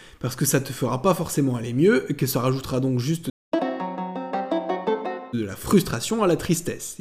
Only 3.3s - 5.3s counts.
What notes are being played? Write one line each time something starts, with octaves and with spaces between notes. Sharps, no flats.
E4
C4 F#4
F#3
F#3
C4
G3 C4 G4
F#3 E4
F#3 F#4
A3 C4 A4
C4 F#4